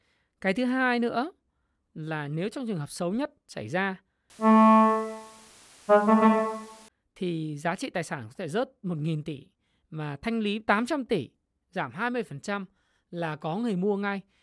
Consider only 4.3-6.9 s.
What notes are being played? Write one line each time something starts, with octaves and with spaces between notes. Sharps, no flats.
A3
G#3
A3
A3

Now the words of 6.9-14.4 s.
thì giá trị tài sản có thể rớt 1.000 tỷ mà thanh lý 800 tỷ, giảm 20% là có người mua ngay.